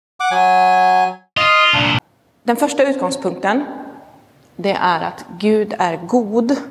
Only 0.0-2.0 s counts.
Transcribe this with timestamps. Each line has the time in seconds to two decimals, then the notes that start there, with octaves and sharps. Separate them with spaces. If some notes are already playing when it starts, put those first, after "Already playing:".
0.20 F#5 D6
0.31 F#3 G#5
1.37 F4 D#5
1.73 C2 A#2 D4